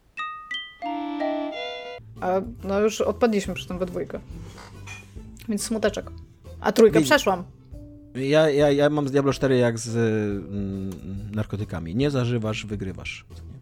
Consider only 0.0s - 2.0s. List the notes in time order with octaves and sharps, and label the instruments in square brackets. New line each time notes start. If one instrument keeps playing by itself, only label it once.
[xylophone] D#6 A#6 E7
B6 G7
[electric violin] D4 E4 [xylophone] F5 A#5
[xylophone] D#5 E5 G5
[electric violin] B4 F5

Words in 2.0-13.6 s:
A no już odpadliśmy przy tym we dwójkę. Więc smuteczek. A trójkę przeszłam. Ja, ja, ja mam z Diablo 4 jak z mm, narkotykami. Nie zażywasz, wygrywasz.